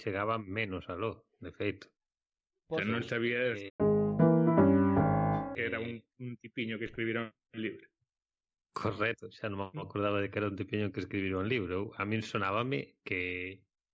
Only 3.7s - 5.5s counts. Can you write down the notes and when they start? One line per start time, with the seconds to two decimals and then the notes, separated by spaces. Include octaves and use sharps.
3.80 G#1 G#3
4.19 E3 A#3
4.47 E4
4.57 G2 C#4
4.97 G#1